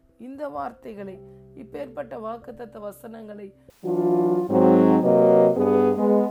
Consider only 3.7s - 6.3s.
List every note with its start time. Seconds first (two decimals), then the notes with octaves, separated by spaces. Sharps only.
3.84 E3 F#3 D4 F4
4.49 G#2 F#3 C4
5.02 C3 F#3 A#3 B4 D#5
5.57 G2 B3 G#4
5.97 G#3 B3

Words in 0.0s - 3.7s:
இந்த வார்த்தைகளை இப்பேற்பட்ட வாக்குத்தத்த வசனங்களை